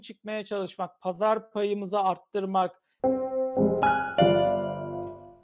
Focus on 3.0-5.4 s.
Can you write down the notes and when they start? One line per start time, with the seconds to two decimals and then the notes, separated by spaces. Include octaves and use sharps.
3.04 C4
3.57 F1 G#3 C4
3.83 G#5 F6 F#6
4.18 G1 F3 D5 F5